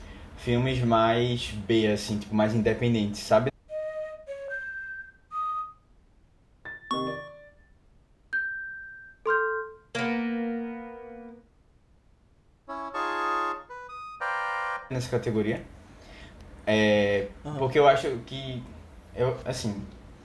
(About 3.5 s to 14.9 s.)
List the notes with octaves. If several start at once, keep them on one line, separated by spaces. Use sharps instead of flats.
D#5
C#5
G6
D#6
A6
C3 D#3 C#6
D5
G6
A4 C6 F6 G6
A#3 B3
C#4 E4 C#5
D#4 F4 G#4 C#5 A5 C#6
B4
D#6
B4 C5 D5 F5 G5 A#5